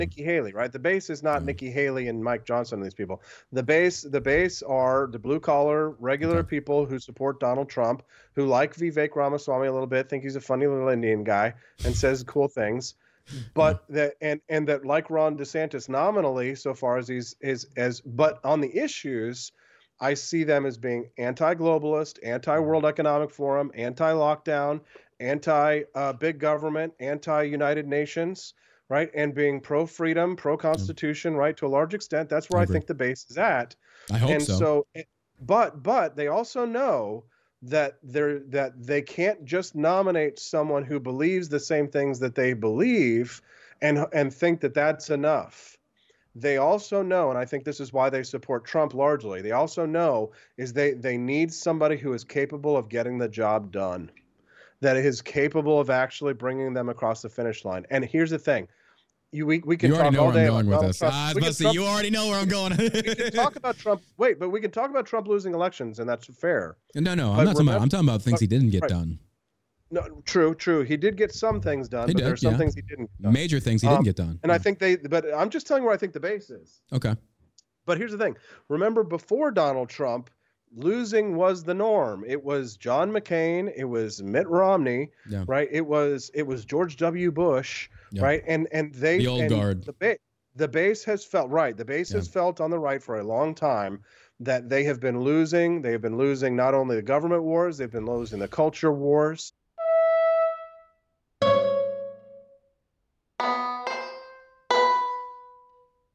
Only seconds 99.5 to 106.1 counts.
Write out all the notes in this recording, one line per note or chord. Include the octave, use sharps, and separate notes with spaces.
E5
C#5
B3
C5
B4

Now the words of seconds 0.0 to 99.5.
Nikki Haley, right? The base is not mm-hmm. Nikki Haley and Mike Johnson and these people. The base, the base are the blue collar, regular okay. people who support Donald Trump, who like Vivek Ramaswamy a little bit, think he's a funny little Indian guy, and says cool things. But that and and that like Ron DeSantis nominally, so far as he's is as but on the issues, I see them as being anti-globalist, anti-World Economic Forum, anti-lockdown, anti-big uh, government, anti-United Nations, right, and being pro-freedom, pro-constitution, right, to a large extent. That's where I, I think the base is at. I hope and so. so but but they also know that they're that they can't just nominate someone who believes the same things that they believe and and think that that's enough. They also know and i think this is why they support trump largely they also know is they they need somebody who is capable of getting the job done that is capable of actually bringing them across the finish line. And here's the thing you we, we can You talk already know all where day I'm going about with Donald. Trump. Ah, I was We about can to say, Trump- you already know where I'm going. we can talk about Trump. Wait, but we can talk about Trump losing elections, and that's fair. no, no, I'm not talking about. I'm talking about things he didn't get Right. done. No, true, true. He did get some things done, He but did, there are some yeah. things he didn't. get done. Major things he Um, didn't get done. And I think they, but I'm just telling you where I think the base is. okay. But here's the thing. Remember, before Donald Trump, losing was the norm. It was John McCain. It was Mitt Romney. Yeah. Right. It was it was George W. Bush. Yeah. Right. And and they The old guard. The, ba- the base has felt right. The base Yeah. has felt on the right for a long time that they have been losing. They have been losing not only the government wars, they've been losing the culture wars.